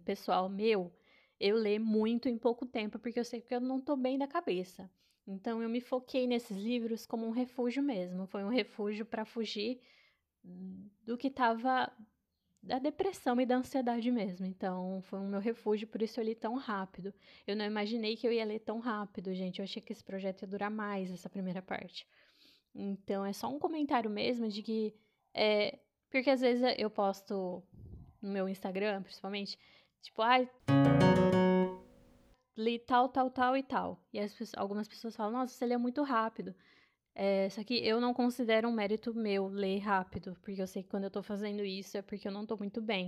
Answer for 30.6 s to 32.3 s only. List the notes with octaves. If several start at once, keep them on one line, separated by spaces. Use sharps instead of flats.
C#3
E2
F#3
F#3
F#3